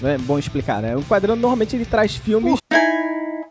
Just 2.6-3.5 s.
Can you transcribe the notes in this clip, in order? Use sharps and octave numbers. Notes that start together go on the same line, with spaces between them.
D#4 E4 G#5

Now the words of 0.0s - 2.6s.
É bom explicar, né? O Enquadrando normalmente ele traz Por filmes...